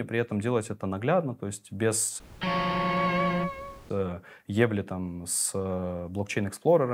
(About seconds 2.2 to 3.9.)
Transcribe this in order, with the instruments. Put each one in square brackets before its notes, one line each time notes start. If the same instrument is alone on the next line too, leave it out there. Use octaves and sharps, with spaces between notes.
[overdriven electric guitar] F3 F#3 [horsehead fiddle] C#5